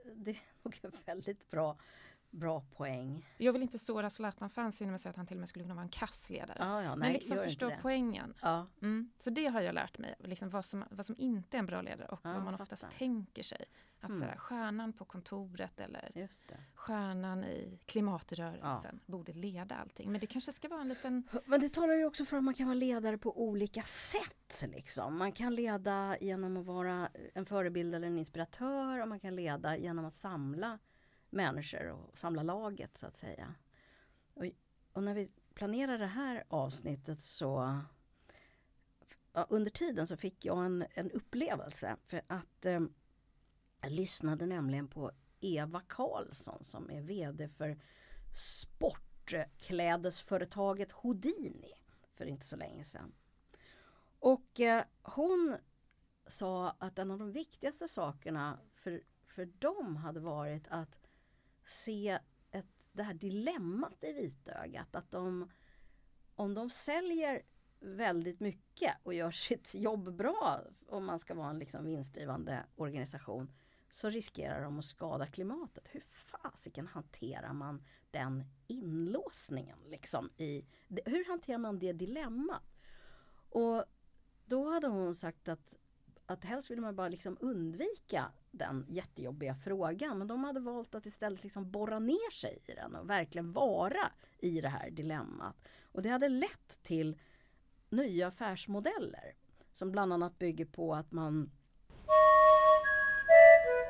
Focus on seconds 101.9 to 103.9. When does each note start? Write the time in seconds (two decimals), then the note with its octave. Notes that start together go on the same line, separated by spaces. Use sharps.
102.08 D#5 C#6
102.83 G#6
103.29 D5 E5
103.65 B4